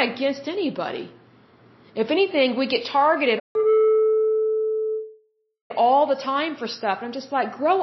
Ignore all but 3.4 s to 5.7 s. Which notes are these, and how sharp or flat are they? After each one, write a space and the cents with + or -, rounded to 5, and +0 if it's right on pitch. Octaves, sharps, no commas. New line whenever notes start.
A4 -15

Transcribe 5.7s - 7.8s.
all the time for stuff. And I'm just like, grow